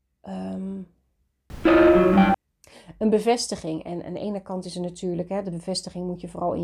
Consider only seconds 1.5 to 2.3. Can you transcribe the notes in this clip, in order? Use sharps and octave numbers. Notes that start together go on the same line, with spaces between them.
E4 F4 C#5 D#5
F#3
G2 G5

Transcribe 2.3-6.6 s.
een bevestiging. En aan de ene kant is er natuurlijk, hè, de bevestiging moet je vooral in